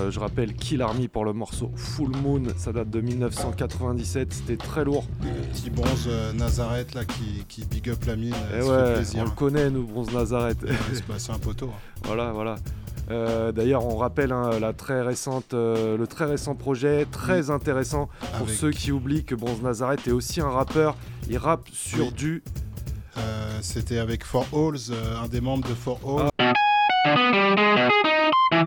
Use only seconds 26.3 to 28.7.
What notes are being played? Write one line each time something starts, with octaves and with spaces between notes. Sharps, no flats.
B2
G#5
F#5
D3
B3
G3
G#3
B2
G#4
D#4
C6
E3